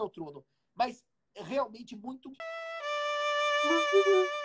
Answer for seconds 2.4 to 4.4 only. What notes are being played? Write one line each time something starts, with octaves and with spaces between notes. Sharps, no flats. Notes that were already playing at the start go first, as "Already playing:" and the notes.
Already playing: E5
D5
D4
E4
G4
G4
F#4